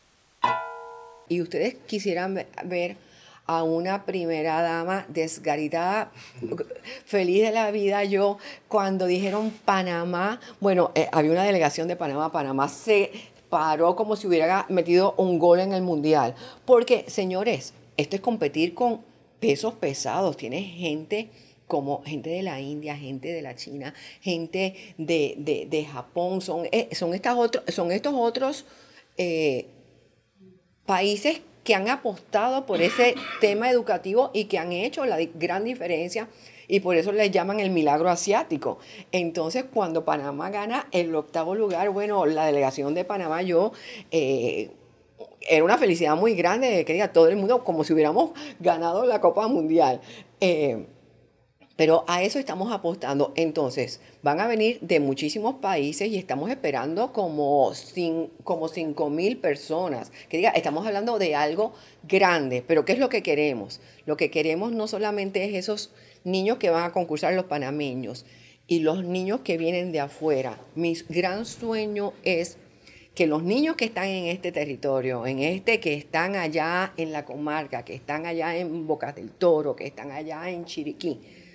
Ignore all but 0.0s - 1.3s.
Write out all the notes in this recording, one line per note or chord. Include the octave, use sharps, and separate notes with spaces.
A#4 E5 F#5 G#5 A5 B5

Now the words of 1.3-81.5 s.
Y ustedes quisieran ver a una primera dama desgaritada, feliz de la vida. Yo, cuando dijeron Panamá, bueno, eh, había una delegación de Panamá, Panamá se paró como si hubiera metido un gol en el Mundial, porque señores, esto es competir con pesos pesados, tiene gente como gente de la India, gente de la China, gente de, Japón, son, eh, son, estos otros eh, países que han apostado por ese tema educativo y que han hecho la gran diferencia y por eso le llaman el milagro asiático. Entonces, cuando Panamá gana el octavo lugar, bueno, la delegación de Panamá, yo... Eh, era una felicidad muy grande que diga todo el mundo como si hubiéramos ganado la Copa Mundial. Pero a eso estamos apostando. Entonces, van a venir de muchísimos países y estamos esperando como, como 5 mil personas. Que diga, estamos hablando de algo grande, pero ¿qué es lo que queremos? Lo que queremos no solamente es esos niños que van a concursar los panameños y los niños que vienen de afuera. Mi gran sueño es que los niños que están en este territorio, en este que están allá en la comarca, que están allá en Bocas del Toro, que están allá en Chiriquí,